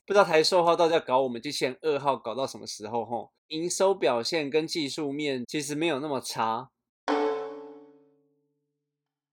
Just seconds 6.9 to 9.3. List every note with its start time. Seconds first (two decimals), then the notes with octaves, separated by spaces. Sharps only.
7.08 D3 C#4 A4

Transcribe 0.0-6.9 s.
不知道台塑号到底要搞我们机器人二号搞到什么时候？吼，营收表现跟技术面其实没有那么差。